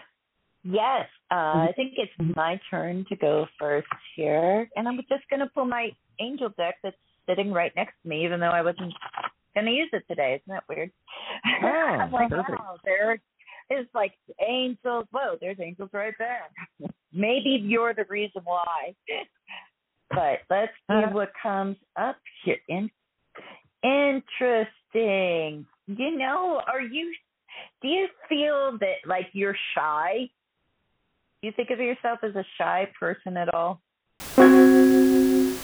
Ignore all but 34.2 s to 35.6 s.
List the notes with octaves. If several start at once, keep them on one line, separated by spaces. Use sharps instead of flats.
C4 F#4 G#6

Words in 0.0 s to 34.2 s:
Yes, uh, I think it's Mhm. my turn to go first here, and I'm just going to pull my angel deck that's sitting right next to me, even though I wasn't going to use it today. Isn't that weird? Oh, I'm like, perfect. wow, there is like angels. Whoa, there's angels right there. Maybe you're the reason why. But let's see Uh. what comes up here. In- interesting. You know, are you? Do you feel that like you're shy? Do you think of yourself as a shy person at all?